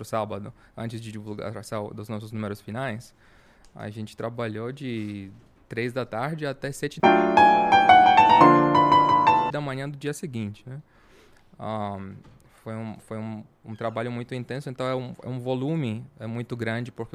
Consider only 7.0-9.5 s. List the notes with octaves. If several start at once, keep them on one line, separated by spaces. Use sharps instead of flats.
F#3 A3 D4 F4 G5
G#5
G5
F#5
G5
A5
A#5
D3 F3 A#3 D4 F4 C6
B5
B5
B5
A5